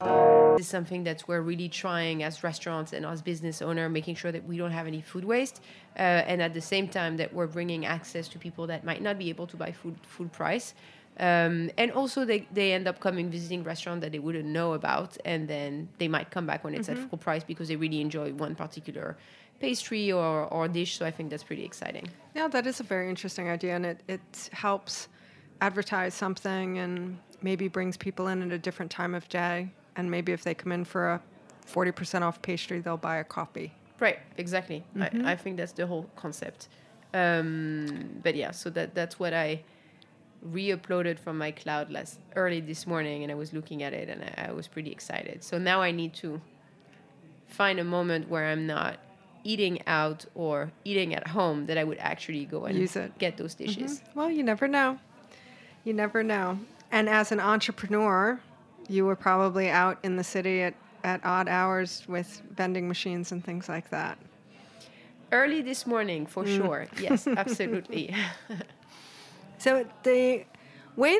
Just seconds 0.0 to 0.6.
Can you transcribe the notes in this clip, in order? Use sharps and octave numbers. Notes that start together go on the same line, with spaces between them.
A#2 D#3 F#3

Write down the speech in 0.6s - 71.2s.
is something that we're really trying as restaurants and as business owner, making sure that we don't have any food waste, uh, and at the same time that we're bringing access to people that might not be able to buy food full price. Um, and also, they, they end up coming visiting restaurants that they wouldn't know about, and then they might come back when it's at full price because they really enjoy one particular pastry or, or dish. So I think that's pretty exciting. Yeah, that is a very interesting idea, and it, it helps advertise something and maybe brings people in at a different time of day. And maybe if they come in for a 40% off pastry, they'll buy a coffee. Right, exactly. I, I think that's the whole concept. Um, but yeah, so that that's what I re-uploaded from my cloud last early this morning, and I was looking at it, and I, I was pretty excited. So now I need to find a moment where I'm not eating out or eating at home that I would actually go and Use it. get those dishes. Mm-hmm. Well, you never know. You never know. And as an entrepreneur, you were probably out in the city at, at odd hours with vending machines and things like that. Early this morning, for mm. sure. Yes, absolutely. So the way